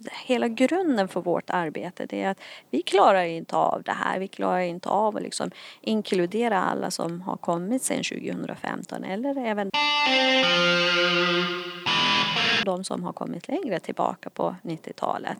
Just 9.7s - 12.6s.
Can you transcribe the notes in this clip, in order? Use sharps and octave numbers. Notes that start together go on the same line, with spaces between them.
D4
C4
F3
E3 G#3
A3 A#3